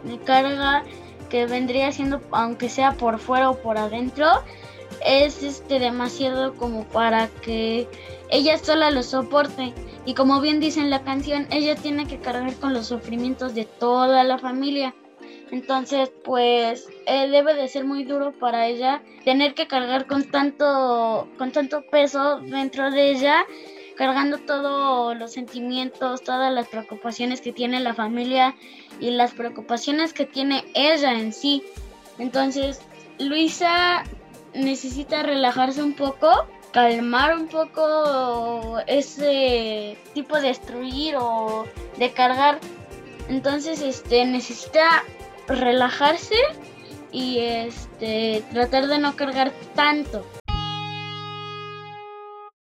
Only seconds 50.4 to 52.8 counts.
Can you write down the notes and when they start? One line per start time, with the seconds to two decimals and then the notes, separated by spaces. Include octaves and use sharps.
50.49 A2 D#3 G#4